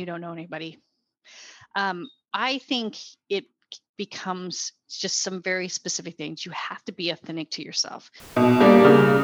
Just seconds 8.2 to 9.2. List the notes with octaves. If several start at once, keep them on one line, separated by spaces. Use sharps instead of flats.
B2
G3 A#3 D4
C#3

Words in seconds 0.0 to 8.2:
you don't know anybody um, i think it becomes just some very specific things. You have to be authentic to yourself.